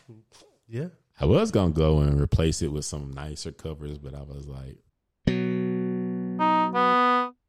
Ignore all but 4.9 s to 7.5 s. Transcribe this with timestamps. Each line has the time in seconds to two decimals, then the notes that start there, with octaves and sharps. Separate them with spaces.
5.27 B2 F#3
6.40 D#4
6.75 B3